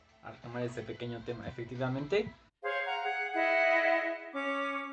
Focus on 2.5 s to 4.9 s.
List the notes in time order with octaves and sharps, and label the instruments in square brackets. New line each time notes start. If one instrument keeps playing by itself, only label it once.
[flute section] G#4 C5 C#5 F5
F5 F#5 A#5
G#4 F#5
E4 G#4 D#5 F#5
C#4 D6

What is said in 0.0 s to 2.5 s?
a retomar ese pequeño tema. Efectivamente,